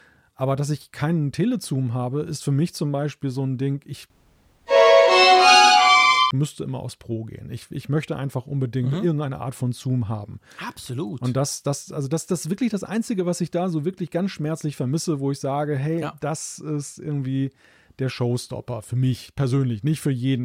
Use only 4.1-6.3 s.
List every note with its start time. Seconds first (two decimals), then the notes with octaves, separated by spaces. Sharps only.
4.69 A#4 B4 C#5 E5 A#5
5.08 F#4 C#5 F#5 C6 C#6 E6
5.41 F#5 G#5 D#6 F6 F#6
5.81 C6 D6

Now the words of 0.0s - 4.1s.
Aber dass ich keinen Telezoom habe, ist für mich zum Beispiel so ein Ding, ich